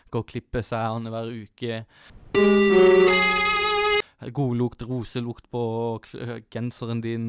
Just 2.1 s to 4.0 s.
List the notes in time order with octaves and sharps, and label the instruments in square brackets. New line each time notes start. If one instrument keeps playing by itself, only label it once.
[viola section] G#3 [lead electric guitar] G4
[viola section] F#3
[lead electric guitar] G#4